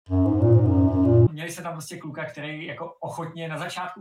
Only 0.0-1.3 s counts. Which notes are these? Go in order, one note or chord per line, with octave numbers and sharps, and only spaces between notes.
F#2
G#2
A#2
G#2
F#2
F#2
A#2